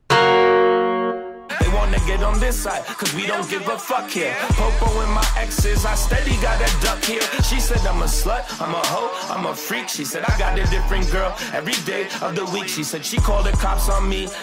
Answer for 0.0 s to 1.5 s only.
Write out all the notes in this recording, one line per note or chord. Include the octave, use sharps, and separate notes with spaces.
F#3 A#3